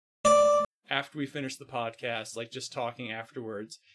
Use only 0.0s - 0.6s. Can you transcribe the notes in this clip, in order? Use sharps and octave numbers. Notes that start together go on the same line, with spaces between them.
D5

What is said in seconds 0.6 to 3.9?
after we finished the podcast, like just talking afterwards,